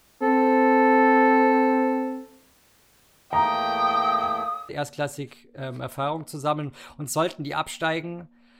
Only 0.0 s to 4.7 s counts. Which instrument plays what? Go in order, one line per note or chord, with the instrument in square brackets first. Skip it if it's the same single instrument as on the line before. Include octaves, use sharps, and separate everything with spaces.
[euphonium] C4 [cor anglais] A4
[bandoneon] E2 A3 A#3 [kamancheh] G5 [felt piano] A#5 [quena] D#6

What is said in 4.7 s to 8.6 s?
erstklassig ähm, Erfahrung zu sammeln. Und sollten die absteigen,